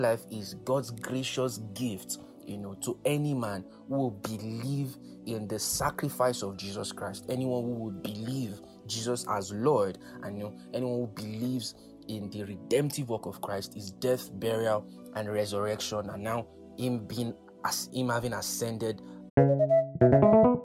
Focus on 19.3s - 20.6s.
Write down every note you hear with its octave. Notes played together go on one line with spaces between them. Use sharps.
C#3 B4
C#5
D#5
E5
B2 E5
C#3 E5
G#3 E5
A3
B3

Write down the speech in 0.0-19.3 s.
life is God's gracious gift you know, to any man who will believe in the sacrifice of Jesus Christ, anyone who would believe Jesus as Lord, and you know, anyone who believes in the redemptive work of Christ, his death, burial, and resurrection, and now him being as him having ascended